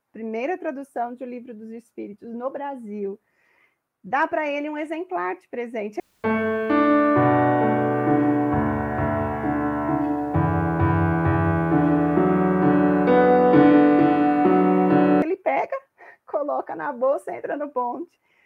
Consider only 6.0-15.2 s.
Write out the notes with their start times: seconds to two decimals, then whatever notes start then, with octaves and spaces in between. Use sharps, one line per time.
6.24 A3
6.70 D4
7.16 B2
7.61 A3
8.06 D3
8.52 D2
8.98 D2
9.43 D3
9.88 D3
10.34 E2
10.80 E2
11.25 E2
11.71 D3
12.17 F#3
12.62 D3
13.07 B3
13.53 D3
13.99 D3
14.45 F#3
14.90 D3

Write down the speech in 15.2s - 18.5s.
Ele pega, coloca na bolsa, entra no bonde.